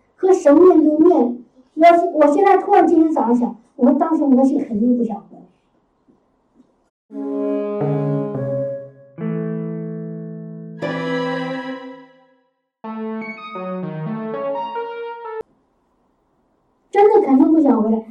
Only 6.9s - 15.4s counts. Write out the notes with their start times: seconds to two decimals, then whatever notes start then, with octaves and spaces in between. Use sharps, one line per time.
7.12 G#3 C#4
7.81 D3 C#4
8.35 C3 C#5
9.18 E3 A3
10.82 E3 C4 B4 D5 B5 G#6
12.84 A3
13.22 C#7
13.37 D#6
13.55 F#3
13.83 D#3
14.06 A3
14.34 C#4
14.55 A#5
14.75 A#4
15.25 A4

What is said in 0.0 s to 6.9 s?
和神面对面，我我现在突然今天早上想，我说当时摩西肯定不想回来，